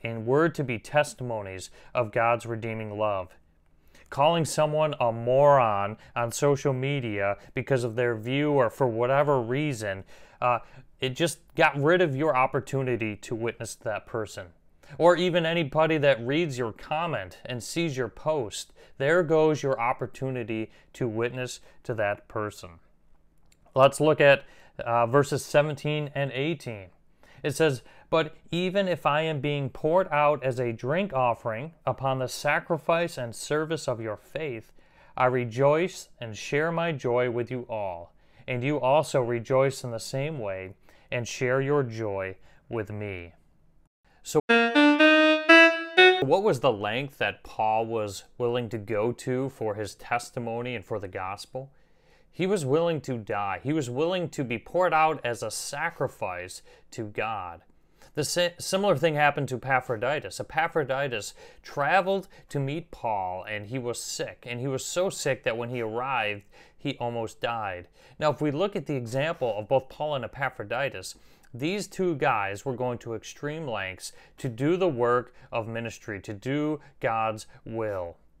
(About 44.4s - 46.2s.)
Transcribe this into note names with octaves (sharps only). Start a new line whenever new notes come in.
A#3
D4
D#4
E4
F#4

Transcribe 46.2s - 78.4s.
what was the length that Paul was willing to go to for his testimony and for the gospel? He was willing to die. He was willing to be poured out as a sacrifice to God. The similar thing happened to Epaphroditus. Epaphroditus traveled to meet Paul and he was sick. And he was so sick that when he arrived, he almost died. Now, if we look at the example of both Paul and Epaphroditus, these two guys were going to extreme lengths to do the work of ministry, to do God's will.